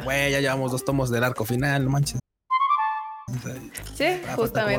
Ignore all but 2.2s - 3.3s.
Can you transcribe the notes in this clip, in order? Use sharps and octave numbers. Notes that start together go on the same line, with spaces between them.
C6
C#6
D6
A5